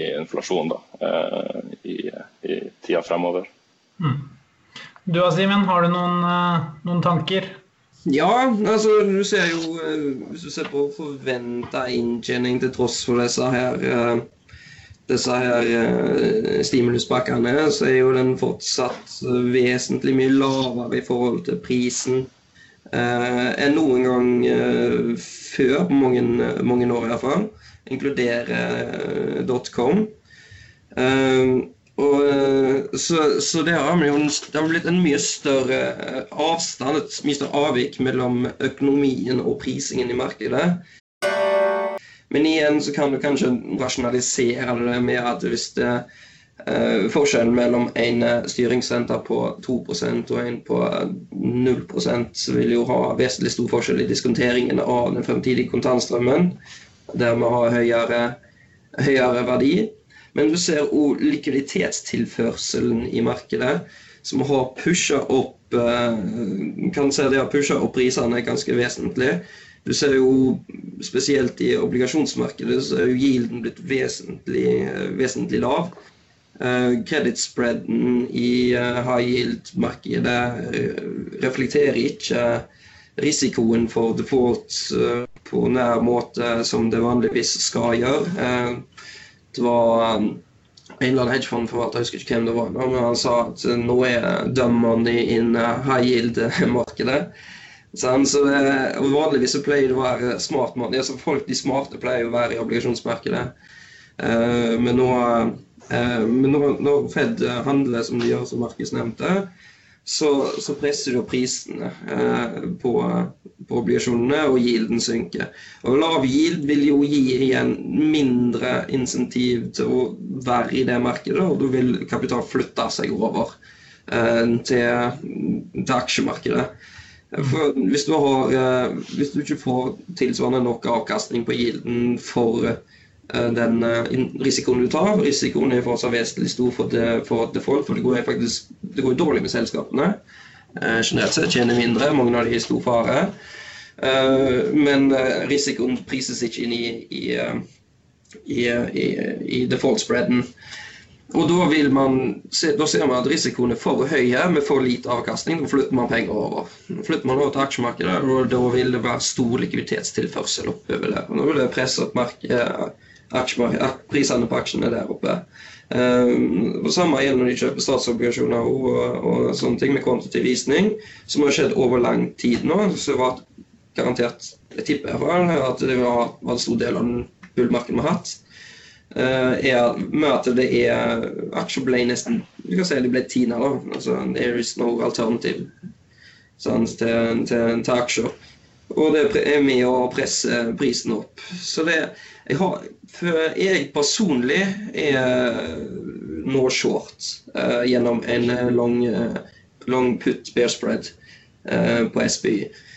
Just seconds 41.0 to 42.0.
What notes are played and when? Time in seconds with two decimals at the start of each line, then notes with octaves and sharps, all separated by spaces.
41.22 G3 A3 A#3 F#4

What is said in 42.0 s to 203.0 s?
Men igjen så kan du kanskje rasjonalisere det med at hvis det uh, forskjellen mellom en eh, styringsrente på 2% og en på 0% vil jo ha vesentlig stor forskjell i diskonteringen av den fremtidige kontantstrømmen. Dermed ha høyere, høyere verdi. Men du ser òg likviditetstilførselen i markedet, som har pusha opp uh, kan se det har pusha opp prisene ganske vesentlig. Du ser jo spesielt i obligasjonsmarkedet så er jo yielden blitt vesentlig, vesentlig lav. Eh, uh, i uh, high yield-markedet uh, reflekterer ikke risikoen for default på nær måte som det vanligvis skal gjøre. det var en eller annen hedgefondforvalter, jeg husker ikke hvem det var, men han sa at nå er money in high yield-markedet. Så Vanligvis så pleier det å være smart money. Altså folk de smarte pleier å være i obligasjonsmarkedet. Men nå, men nå, når Fed handler som de gjør, som Markus nevnte, så, så, presser jo prisene uh, på, på, obligasjonene, og yielden synker. Og Lav yield vil jo gi igjen mindre insentiv til å være i det markedet, og da vil kapital flytte seg over til, til aksjemarkedet. For hvis du, har, eh, hvis du ikke får tilsvarende nok avkastning på gilden for eh, den eh, risikoen du tar Risikoen er fortsatt vesentlig stor for, det, for default, for det går faktisk det går dårlig med selskapene. Generelt sett tjener mindre, mange av de er i stor fare. Men risikoen prises ikke inn i, i, i, i default-spreaden. Og da, man, da ser man at risikoen er for høy med for lite avkastning. Da flytter man penger over. Flytter man over til aksjemarkedet, og da vil det være stor likviditetstilførsel oppover der. Og da vil det presse opp prisene på aksjene der oppe. Um, og Samme gjelder når de kjøper statsobligasjoner og, og, sånne ting med kvantitativ visning, som har skjedd over lang tid nå. Så var garantert, jeg tipper i at det var, var en stor del av den bullmarkedet vi har hatt. Uh, er med at det er Aksjer ble nesten Du kan si det ble Tina, da. Altså, there is no alternative sånn, til, til, til, aksjer. Og det er med å presse prisen opp. Så det jeg, har, jeg personlig er nå short uh, gjennom en long, uh, long put bear spread uh, på SBY.